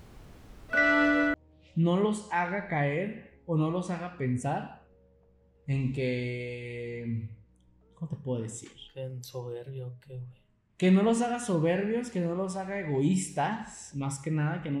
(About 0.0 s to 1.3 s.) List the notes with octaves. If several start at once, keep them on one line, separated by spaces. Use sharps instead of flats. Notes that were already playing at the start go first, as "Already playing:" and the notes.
D4 B4 E5 F#6 B6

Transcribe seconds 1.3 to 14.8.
no los haga caer o no los haga pensar en que... ¿Cómo te puedo decir? En soberbio, ¿qué, güey? Que no los haga soberbios, que no los haga egoístas, más que nada, que no